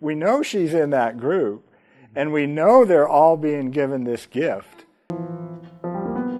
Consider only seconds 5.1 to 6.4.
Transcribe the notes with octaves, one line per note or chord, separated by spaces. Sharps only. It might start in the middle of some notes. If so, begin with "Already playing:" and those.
Already playing: E3 F3
F3
G3
A#3
B3